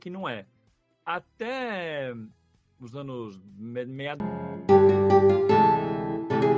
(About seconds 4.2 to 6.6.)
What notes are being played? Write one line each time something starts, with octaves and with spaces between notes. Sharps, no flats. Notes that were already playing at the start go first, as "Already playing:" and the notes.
Already playing: F#2 C#3 F3 G#3
G2 D3 G3 G4
F#4
G4
F4
D2 C3 E3 G#3 A4
D2 C3 E3 A4
G#4